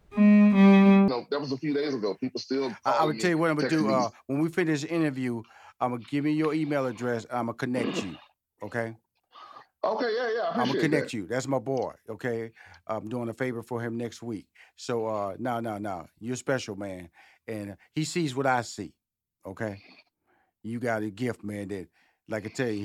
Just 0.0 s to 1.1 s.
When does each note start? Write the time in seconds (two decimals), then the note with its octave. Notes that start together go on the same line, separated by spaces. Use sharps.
0.14 G#3
0.55 G3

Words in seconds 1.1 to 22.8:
know, that was a few days ago. People still. I, would tell you what I'm gonna do. Uh, when we finish the interview, I'm gonna give me your email address. I'm gonna connect you. Okay. Okay. Yeah. Yeah. I'm gonna connect that. you. That's my boy. Okay. I'm doing a favor for him next week. So, uh, no, no, no. You're special, man, and he sees what I see. Okay. You got a gift, man. That, like I tell you,